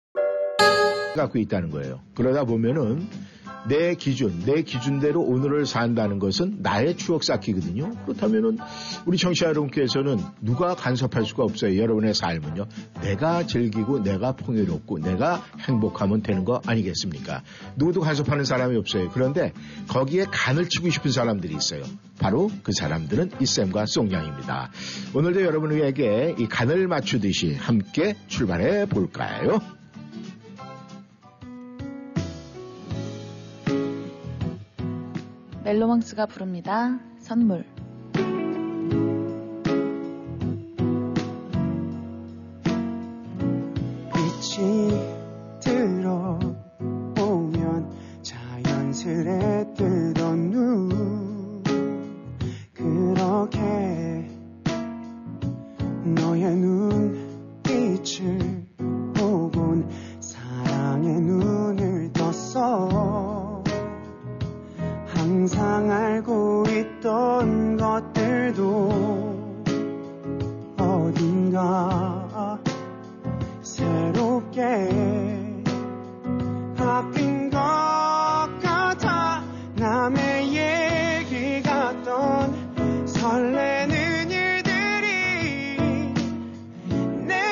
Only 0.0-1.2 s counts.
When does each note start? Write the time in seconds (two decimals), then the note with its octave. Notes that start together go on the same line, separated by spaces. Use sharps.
0.15 G4 B4 D5 F#5
0.59 G4 G#4 B4 D5 F#5